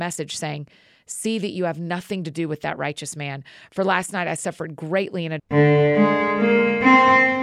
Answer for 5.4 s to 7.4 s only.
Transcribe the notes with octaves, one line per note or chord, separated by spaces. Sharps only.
D3
G#3
A#3
C4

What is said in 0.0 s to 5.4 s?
message saying, See that you have nothing to do with that righteous man, for last night I suffered greatly in a